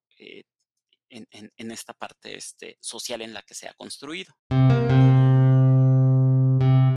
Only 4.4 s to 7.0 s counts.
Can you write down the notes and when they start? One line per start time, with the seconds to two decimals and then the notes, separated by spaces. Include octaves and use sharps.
4.51 C3
4.70 A#3
4.90 C3
6.61 C3